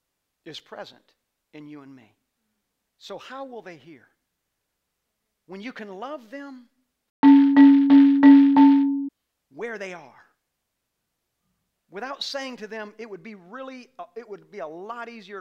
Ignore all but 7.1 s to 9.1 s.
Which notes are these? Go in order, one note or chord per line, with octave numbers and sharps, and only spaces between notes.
C#4
C#4
C#4
C#4
C#4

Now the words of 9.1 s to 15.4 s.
where they are. Without saying to them, it would be really, uh, it would be a lot easier